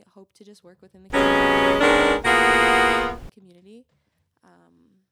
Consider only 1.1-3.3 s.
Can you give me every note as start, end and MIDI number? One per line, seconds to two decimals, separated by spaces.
1.14 1.76 48
1.14 1.76 54
1.14 1.76 56
1.14 1.76 59
1.14 1.76 61
1.81 2.15 51
1.81 2.15 56
1.81 2.15 59
1.81 2.15 61
1.81 2.15 62
1.81 2.15 70
2.25 3.13 45
2.25 3.13 58
2.25 3.13 59
2.25 3.13 65
2.25 3.13 66
2.25 3.13 68